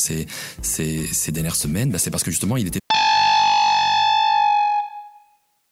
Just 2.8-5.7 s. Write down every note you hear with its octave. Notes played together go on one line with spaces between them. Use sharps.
G#5 A5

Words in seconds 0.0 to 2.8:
ces, ces, dernières semaines, ben c'est parce que justement il était